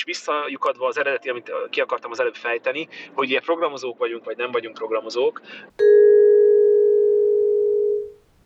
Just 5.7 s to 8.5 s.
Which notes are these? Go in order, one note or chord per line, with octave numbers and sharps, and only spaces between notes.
G#4 A#4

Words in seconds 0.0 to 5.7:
visszajukadva az eredeti, amit ki akartam az előbb fejteni, hogy ilyen programozók vagyunk, vagy nem vagyunk programozók,